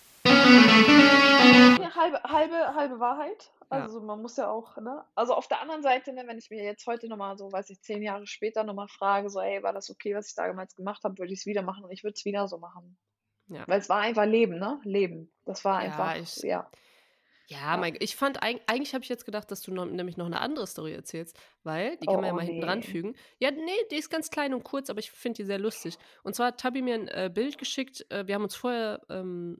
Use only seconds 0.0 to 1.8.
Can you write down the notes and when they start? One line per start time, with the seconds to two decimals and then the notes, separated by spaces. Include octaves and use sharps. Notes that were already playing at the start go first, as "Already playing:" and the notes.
0.26 B3
0.30 C#4
0.44 B3
0.58 A3
0.68 A3
0.89 D4
0.99 C#4
1.39 B3
1.53 B3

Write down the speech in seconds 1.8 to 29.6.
doch eine halbe, halbe, halbe Wahrheit. Also ja. man muss ja auch, ne? Also auf der anderen Seite, ne, wenn ich mir jetzt heute nochmal so, weiß ich, zehn Jahre später nochmal frage, so, ey, war das okay, was ich damals gemacht habe, würde ich es wieder machen und ich würde es wieder so machen. Ja. Weil es war einfach Leben, ne? Leben. Das war einfach, ja. Ich, ja. Ja, mein, ich fand, eigentlich habe ich jetzt gedacht, dass du noch, nämlich noch eine andere Story erzählst, weil, die kann oh, man ja mal nee. hinten dran fügen. Ja, nee, die ist ganz klein und kurz, aber ich finde die sehr lustig. Und zwar hat Tabi mir ein äh, Bild geschickt, äh, wir haben uns vorher ähm,